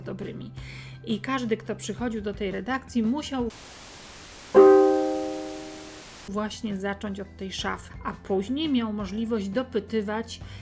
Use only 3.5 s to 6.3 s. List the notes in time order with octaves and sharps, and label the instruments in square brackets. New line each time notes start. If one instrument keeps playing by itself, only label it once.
[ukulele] D#4 G4 C5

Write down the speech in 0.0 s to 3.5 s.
dobrymi. I każdy, kto przychodził do tej redakcji, musiał